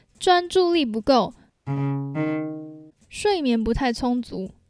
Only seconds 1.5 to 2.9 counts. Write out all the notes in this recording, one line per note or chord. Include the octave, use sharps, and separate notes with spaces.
C#3
D#3